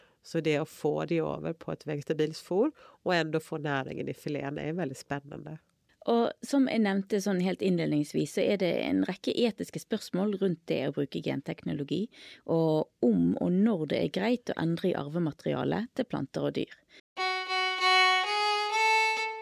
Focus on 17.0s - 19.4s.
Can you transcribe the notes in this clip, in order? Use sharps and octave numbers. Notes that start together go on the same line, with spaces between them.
F#4
F#4
F#4
G#4
A4